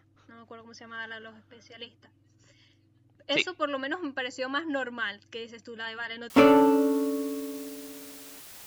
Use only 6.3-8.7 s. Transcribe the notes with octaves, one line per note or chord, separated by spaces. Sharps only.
C#4 D4 A4 D5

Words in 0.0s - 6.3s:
no me acuerdo cómo se llamaba la de los especialistas. Sí. Eso por lo menos me pareció más normal, que dices tú, la de vale, no